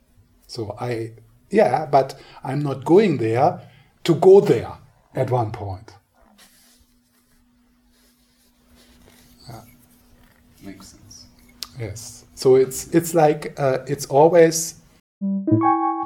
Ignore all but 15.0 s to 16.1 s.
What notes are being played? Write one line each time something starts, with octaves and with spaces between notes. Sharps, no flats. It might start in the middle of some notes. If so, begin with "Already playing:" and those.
G3
A2 D#4 E4
G5 G#5 C#6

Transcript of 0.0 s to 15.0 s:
So I, yeah, but I'm not going there to go there at one point. Makes sense. Yes. So it's it's like uh, it's always